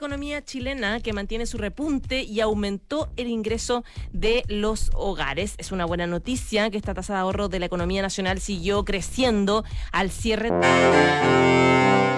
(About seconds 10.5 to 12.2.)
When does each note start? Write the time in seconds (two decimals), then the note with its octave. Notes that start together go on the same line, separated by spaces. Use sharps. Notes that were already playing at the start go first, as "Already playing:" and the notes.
Already playing: F2
10.62 C3
10.92 D3
11.21 F2 C3
11.80 G2